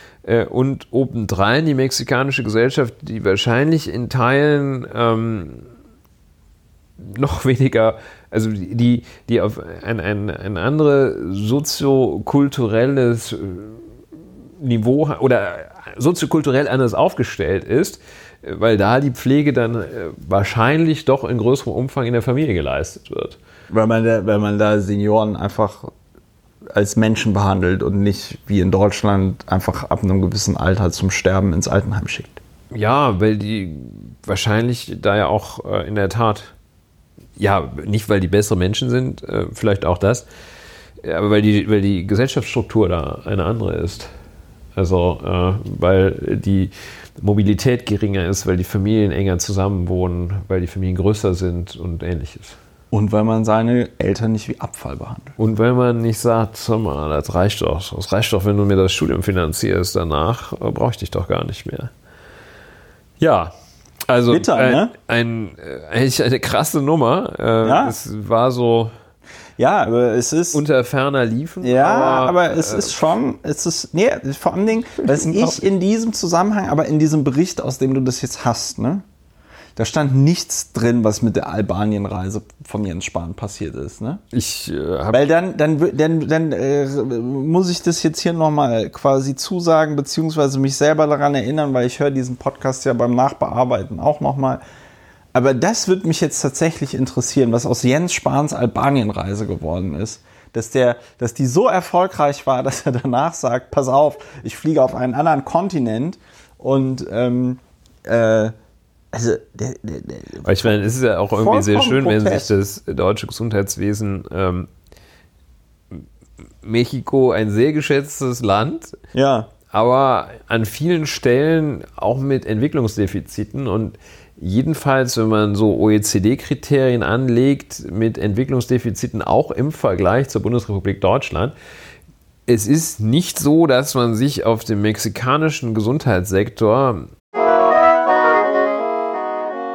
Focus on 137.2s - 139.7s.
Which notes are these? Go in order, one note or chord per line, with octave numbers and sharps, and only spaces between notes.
F#3 A#3 E4 G#4
B4
C#5
B3 E4 D#5
E5
F#5
B3 D#4 F#4 C#5
B4
A#4
G#4
G#3 C#4 F#4
F#4
G#4
A#3 E4
G#3 B3 D#4 F#4
A#3 C#4 F#4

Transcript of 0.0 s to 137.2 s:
Äh, und obendrein die mexikanische Gesellschaft, die wahrscheinlich in Teilen ähm, noch weniger, also die, die auf ein, ein, ein anderes soziokulturelles äh, Niveau oder soziokulturell anders aufgestellt ist, äh, weil da die Pflege dann wahrscheinlich doch in größerem Umfang in der Familie geleistet wird. Weil man weil man da Senioren einfach als Menschen behandelt und nicht wie in Deutschland einfach ab einem gewissen Alter zum Sterben ins Altenheim schickt. Ja, weil die wahrscheinlich da ja auch äh, in der Tat, ja, nicht weil die bessere Menschen sind, äh, vielleicht auch das, aber weil die, weil die Gesellschaftsstruktur da eine andere ist. Also, äh, weil die Mobilität geringer ist, weil die Familien enger zusammenwohnen, weil die Familien größer sind und ähnliches. Und weil man seine Eltern nicht wie Abfall behandelt. Und weil man nicht sagt, sag mal, das reicht doch. Das reicht doch, wenn du mir das Studium finanzierst. Danach äh, brauche ich dich doch gar nicht mehr. Ja, also Bitter, ein, ne? ein, ein, eine krasse Nummer. Äh, ja. Es war so. Ja, aber es ist. Unter ferner liefen. Ja, aber, aber es äh, ist schon, es ist, nee, vor allen Dingen, was ich in diesem Zusammenhang, aber in diesem Bericht, aus dem du das jetzt hast, ne? Da stand nichts drin, was mit der Albanien-Reise von Jens Spahn passiert ist. Ne? Ich äh, Weil dann, dann, dann, dann äh, muss ich das jetzt hier nochmal quasi zusagen, beziehungsweise mich selber daran erinnern, weil ich höre diesen Podcast ja beim Nachbearbeiten auch nochmal. Aber das würde mich jetzt tatsächlich interessieren, was aus Jens Spahns Albanien-Reise geworden ist. Dass, der, dass die so erfolgreich war, dass er danach sagt, pass auf, ich fliege auf einen anderen Kontinent und ähm, äh, also der, der, der ich meine, es ist ja auch irgendwie sehr schön, wenn sich das deutsche Gesundheitswesen ähm, Mexiko ein sehr geschätztes Land, ja. aber an vielen Stellen auch mit Entwicklungsdefiziten und jedenfalls, wenn man so OECD-Kriterien anlegt, mit Entwicklungsdefiziten auch im Vergleich zur Bundesrepublik Deutschland. Es ist nicht so, dass man sich auf dem mexikanischen Gesundheitssektor